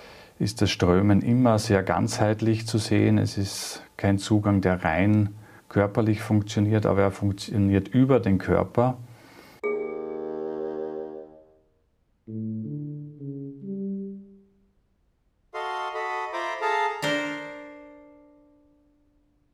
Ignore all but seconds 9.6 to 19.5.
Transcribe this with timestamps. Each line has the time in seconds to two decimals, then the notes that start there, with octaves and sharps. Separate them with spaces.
9.64 D#2 G#4
12.28 A2
12.65 D3
13.19 C#3
13.63 G3
15.54 F#4 A4 D#5 F5 C6
15.94 F#4 A4 D#5 B5
16.33 F4 C5 E5 A#5 B5 D6
16.61 G#4 A4 F5 A5 A#5
17.02 D4 A#4 C5